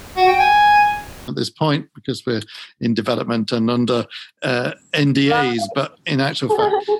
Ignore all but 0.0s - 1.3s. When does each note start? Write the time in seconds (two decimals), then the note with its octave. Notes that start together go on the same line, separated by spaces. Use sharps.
0.17 F#4
0.28 G5
0.40 G#5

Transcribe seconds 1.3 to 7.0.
at this point because we're in development and under uh, ndas but in actual fact